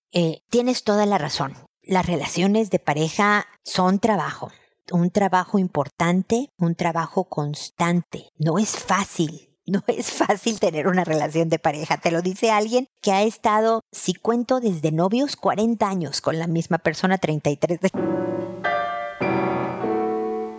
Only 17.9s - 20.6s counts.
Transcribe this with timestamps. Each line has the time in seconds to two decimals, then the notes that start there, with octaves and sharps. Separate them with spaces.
17.94 G2 A#2 E3 F#3
18.64 D5 F5 D6 G6 A6 B6
19.21 F1 F#2 B2 G3 E4 D7
19.80 A3 E4 F#4